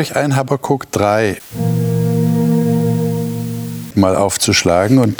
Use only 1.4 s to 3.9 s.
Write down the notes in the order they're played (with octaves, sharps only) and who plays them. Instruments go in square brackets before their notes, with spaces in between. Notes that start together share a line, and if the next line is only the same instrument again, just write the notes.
[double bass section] A#2 E3 A#3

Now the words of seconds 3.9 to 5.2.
mal aufzuschlagen und